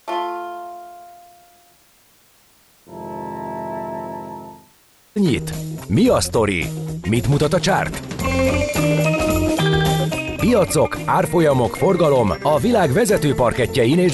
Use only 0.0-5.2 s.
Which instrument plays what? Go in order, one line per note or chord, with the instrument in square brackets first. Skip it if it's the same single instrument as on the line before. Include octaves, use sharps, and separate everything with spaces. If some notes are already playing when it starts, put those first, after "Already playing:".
[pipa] A3 F4
[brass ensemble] G#1 F2 C3 E4 A5 A#5